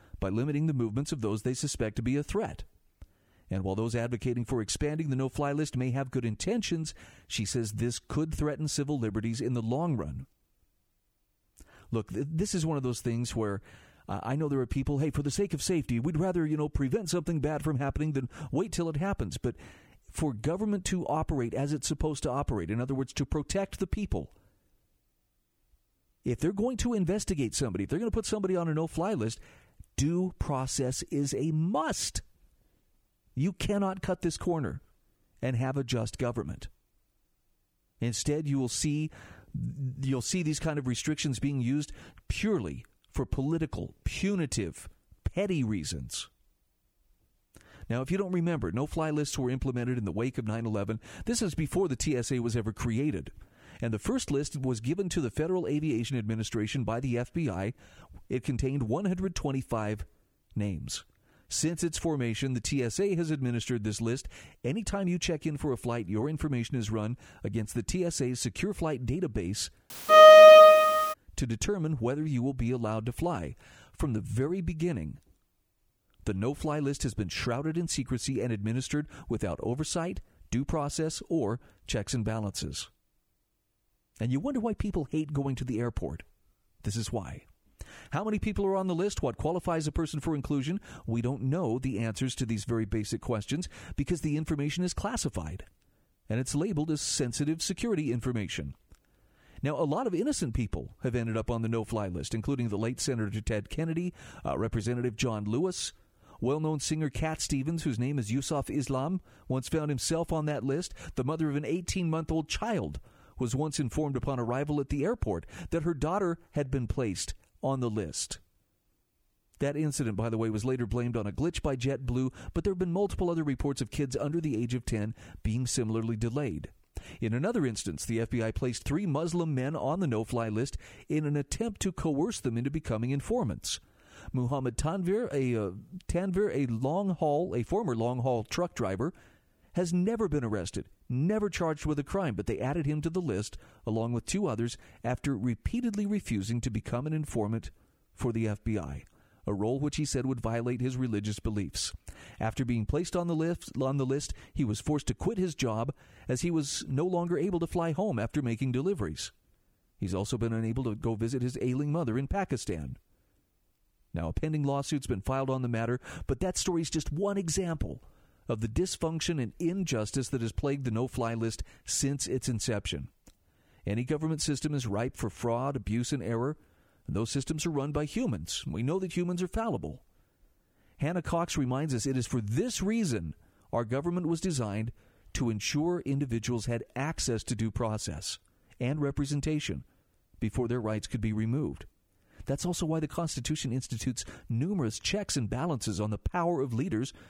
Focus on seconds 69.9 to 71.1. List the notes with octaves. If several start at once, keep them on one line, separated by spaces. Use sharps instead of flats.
D#5